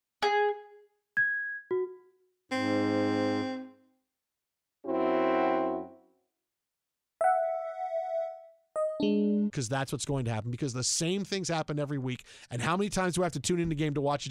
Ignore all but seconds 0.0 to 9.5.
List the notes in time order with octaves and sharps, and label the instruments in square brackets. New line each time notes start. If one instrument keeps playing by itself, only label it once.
[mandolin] G#4
[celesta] G#6
F#4
[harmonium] G#2 [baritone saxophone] C4
[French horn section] F#2 C4 E4 F#4
[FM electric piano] E5 F#5
D#5
G#3 D4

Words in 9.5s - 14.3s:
because that's what's going to happen. Because the same things happen every week. And how many times do I have to tune in the game to watch the